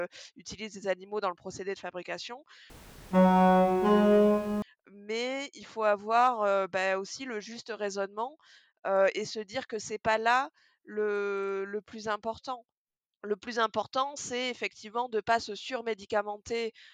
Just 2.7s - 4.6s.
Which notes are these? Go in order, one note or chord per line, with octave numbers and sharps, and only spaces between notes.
F#3
G#3